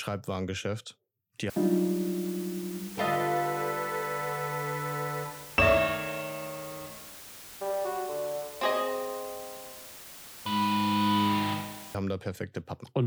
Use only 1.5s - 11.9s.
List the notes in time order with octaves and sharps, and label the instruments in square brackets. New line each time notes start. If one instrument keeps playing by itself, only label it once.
[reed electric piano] F#3 G3 D4 D#4 F4
[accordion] D3 A4 B4 [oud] G3 F4 D#5
[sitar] D#3 A3 C#5 [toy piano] A4 D5 E5 [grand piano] E7
[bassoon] G3
F#4
D3
[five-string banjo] C4 G#4 D#5
[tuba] G#2 [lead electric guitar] D#3 B4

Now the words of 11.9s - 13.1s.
haben da perfekte Pappen. Und